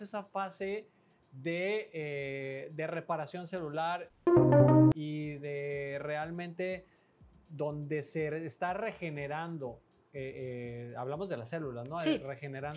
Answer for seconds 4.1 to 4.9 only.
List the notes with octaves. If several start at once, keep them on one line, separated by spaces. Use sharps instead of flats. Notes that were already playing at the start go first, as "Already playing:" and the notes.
F4
C3 D#4
D4
C3
D#4